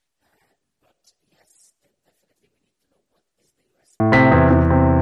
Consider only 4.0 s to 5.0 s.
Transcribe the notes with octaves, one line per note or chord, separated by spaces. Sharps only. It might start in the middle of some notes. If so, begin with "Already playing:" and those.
Already playing: A2
C3 B6
E2
E2
C3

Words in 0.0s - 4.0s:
Uh, but yes, definitely we need to know what is the U.S.